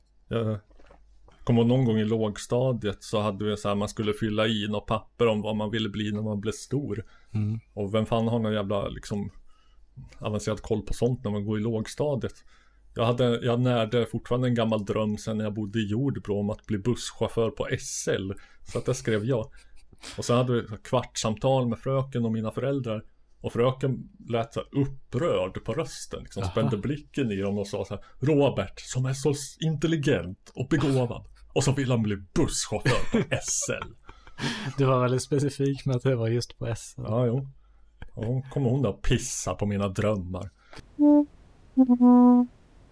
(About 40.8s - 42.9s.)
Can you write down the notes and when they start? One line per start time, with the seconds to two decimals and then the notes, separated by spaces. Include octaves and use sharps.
40.99 D4
41.77 C4
41.88 B3
42.00 B3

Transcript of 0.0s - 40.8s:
jag kommer någon gång i lågstadiet så hade vi så här, man skulle fylla i något papper om vad man ville bli när man blev stor. Mm. Och vem fan har någon jävla liksom avancerad koll på sånt när man går i lågstadiet? Jag, hade, jag närde fortfarande en gammal dröm sen när jag bodde i Jordbro om att bli busschaufför på SL. Så att det skrev jag. Och sen hade vi kvartssamtal med fröken och mina föräldrar. Och fröken lät så upprörd på rösten, liksom spände blicken i dem och sa så här Robert, som är så intelligent och begåvad. Och så vill han bli busschaufför på SL. Du var väldigt specifik med att det var just på SM. Ja, jo. Och hon kommer hon då pissa på mina drömmar.